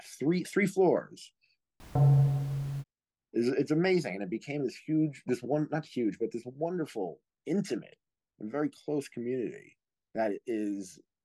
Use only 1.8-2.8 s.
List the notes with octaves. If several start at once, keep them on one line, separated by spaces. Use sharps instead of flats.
C#3